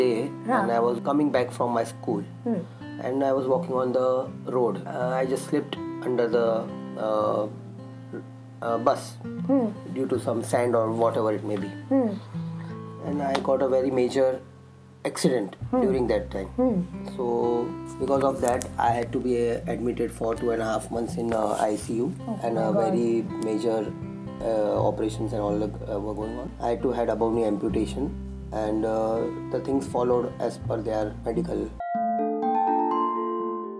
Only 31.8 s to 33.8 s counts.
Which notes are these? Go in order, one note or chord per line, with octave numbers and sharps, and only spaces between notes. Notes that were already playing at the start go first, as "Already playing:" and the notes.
Already playing: F5
A3
D4 A4
A#3 G5
A5
D4 F4 A4 A#5
A#5
A#3 C6
F4 A4
A3
G4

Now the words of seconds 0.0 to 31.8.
day, and I was coming back from my school, and I was walking on the road. Uh, I just slipped under the uh, uh, bus due to some sand or whatever it may be, and I got a very major accident during that time. So because of that, I had to be admitted for two and a half months in uh, ICU, and uh, very major operations and all uh, were going on. I had to had above knee amputation, and uh, the things followed as per their medical